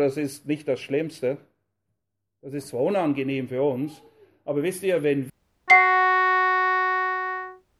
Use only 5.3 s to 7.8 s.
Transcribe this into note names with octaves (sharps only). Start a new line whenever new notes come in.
F#4 F#5 C7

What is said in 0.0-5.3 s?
das ist nicht das Schlimmste. Das ist zwar unangenehm für uns, aber wisst ihr, wenn